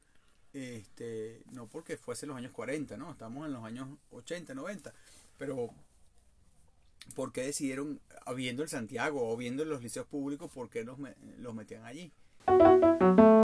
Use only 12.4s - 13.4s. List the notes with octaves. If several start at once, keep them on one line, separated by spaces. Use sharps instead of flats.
F#4
E4
F#4
E4
F#3
A3